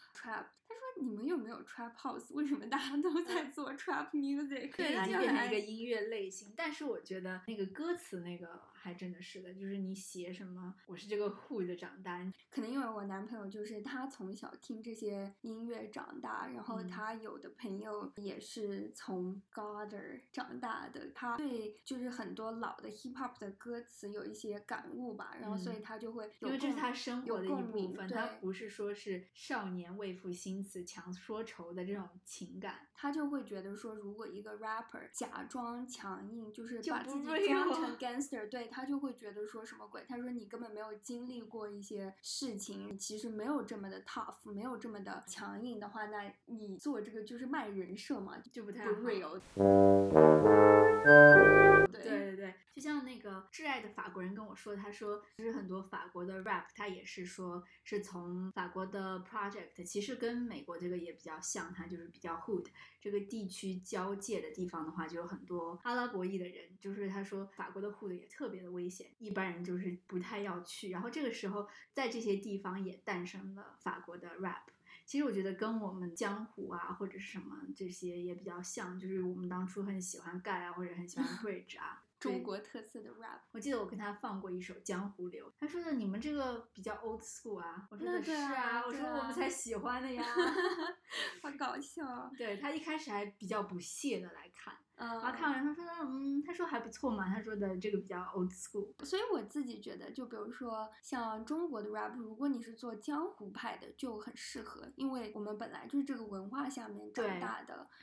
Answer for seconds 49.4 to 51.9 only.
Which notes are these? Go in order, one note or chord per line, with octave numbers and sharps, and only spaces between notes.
G2
D#2
G#2 A4
D3 G6
G#1 G4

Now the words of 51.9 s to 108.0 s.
对对对，就像那个挚爱的法国人跟我说，他说其实很多法国的 rap，他也是说是从法国的 project，其实跟美国这个也比较像，他就是比较 hood 这个地区交。界的地方的话，就有很多阿拉伯裔的人，就是他说法国的 hood 也特别的危险，一般人就是不太要去。然后这个时候，在这些地方也诞生了法国的 rap。其实我觉得跟我们江湖啊或者是什么这些也比较像，就是我们当初很喜欢盖啊或者很喜欢 bridge 啊。中国特色的 rap，我记得我跟他放过一首《江湖流》，他说的你们这个比较 old school 啊，我说的是啊，我说我们才喜欢的呀。好搞笑。对他一开始还比较不屑的来看，嗯，然后看完他说嗯，他说还不错嘛，他说的这个比较 old school。所以我自己觉得，就比如说像中国的 rap，如果你是做江湖派的，就很适合，因为我们本来就是这个文化下面长大的。